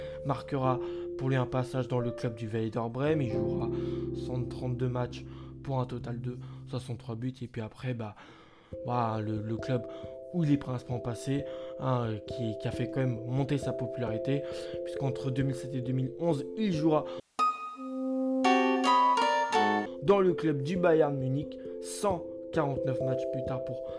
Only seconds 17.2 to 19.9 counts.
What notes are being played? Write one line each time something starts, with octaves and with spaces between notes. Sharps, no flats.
D#6
C4
F#4 G4 A5
C#5 D#5 B5
A#4 D5
G#2 F#4 A4 A5